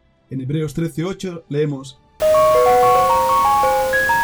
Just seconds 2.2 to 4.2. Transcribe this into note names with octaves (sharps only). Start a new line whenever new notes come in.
D#5
C#6
B4
F#5
C#6
C5
A#5
C#6
G#5
C5
G#6
A#5